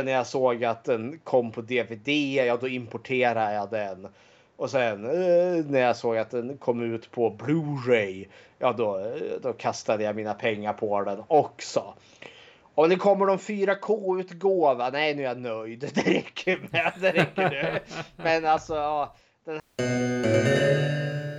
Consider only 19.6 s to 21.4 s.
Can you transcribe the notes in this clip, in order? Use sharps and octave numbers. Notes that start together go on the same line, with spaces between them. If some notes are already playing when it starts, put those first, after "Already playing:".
B2
A2
B2
C#3
D3